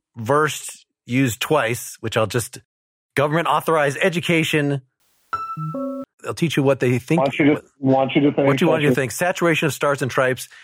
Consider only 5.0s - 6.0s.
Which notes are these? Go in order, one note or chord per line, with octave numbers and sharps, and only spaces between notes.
E6
D#3
C4 C#5